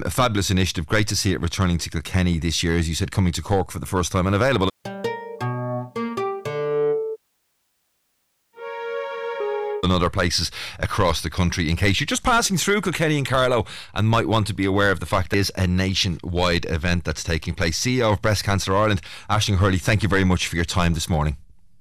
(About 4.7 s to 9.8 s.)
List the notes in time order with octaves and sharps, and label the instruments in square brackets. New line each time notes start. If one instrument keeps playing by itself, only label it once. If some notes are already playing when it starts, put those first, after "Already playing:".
[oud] G3
A#4
B2
A#3
G4
D3
[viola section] A#4 C#5
[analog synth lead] G#4